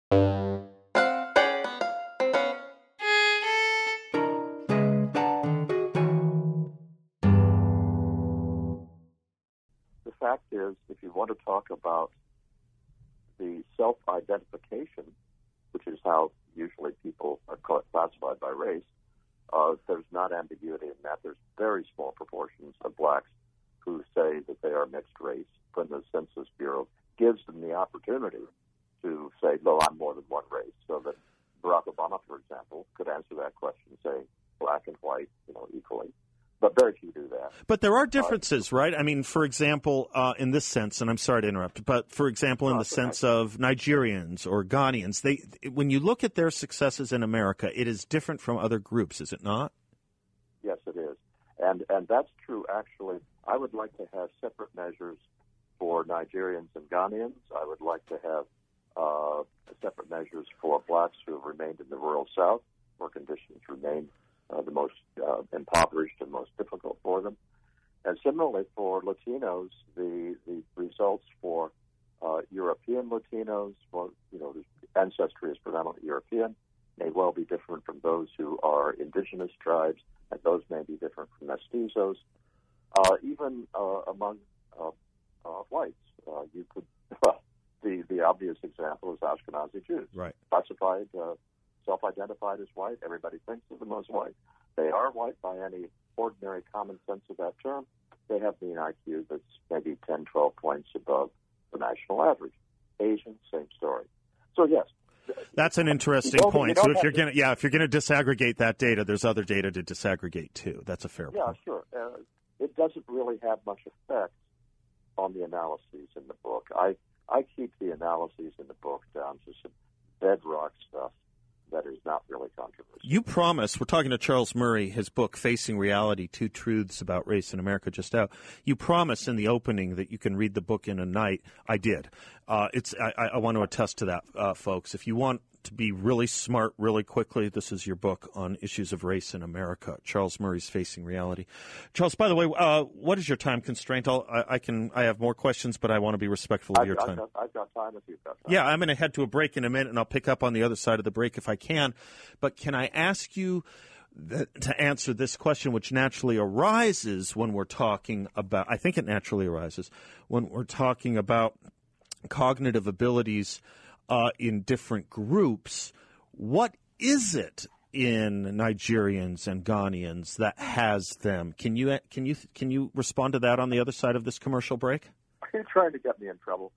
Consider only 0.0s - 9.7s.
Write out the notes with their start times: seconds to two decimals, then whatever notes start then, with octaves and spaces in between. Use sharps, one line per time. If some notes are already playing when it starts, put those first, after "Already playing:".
0.11 G2
0.95 C4 F5 F#5
1.36 C#4 G#4 D5 F#5 G5
1.64 B3
1.81 F5
2.20 C4
2.33 B3 C#4 F5
3.02 G#4
3.44 A4
4.14 D4 E4 A#4 D#5 A#5
4.69 C#3 G#3 G#4 B4 D#5 E5
5.15 D4 B4 D5 F#5 A5 A#5
5.43 D3 D#3
5.69 F#4 G#4 D#5
5.95 D#3 E3 F#4 C#5 G#5
7.23 E2 G2